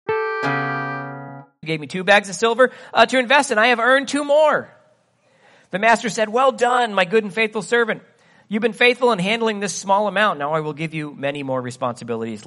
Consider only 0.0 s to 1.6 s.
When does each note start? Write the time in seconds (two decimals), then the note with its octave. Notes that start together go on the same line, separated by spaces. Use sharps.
0.09 G4 A4
0.43 C#3 B3 C#4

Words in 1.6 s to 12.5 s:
gave me two bags of silver uh, to invest, and I have earned two more. The master said, Well done, my good and faithful servant. You've been faithful in handling this small amount. Now I will give you many more responsibilities.